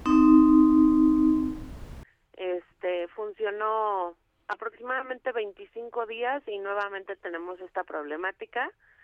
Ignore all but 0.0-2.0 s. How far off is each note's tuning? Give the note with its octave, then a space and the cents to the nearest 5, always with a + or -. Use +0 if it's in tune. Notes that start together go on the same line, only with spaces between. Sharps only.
C4 -15 D#4 +0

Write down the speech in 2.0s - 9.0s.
Este funcionó aproximadamente 25 días y nuevamente tenemos esta problemática.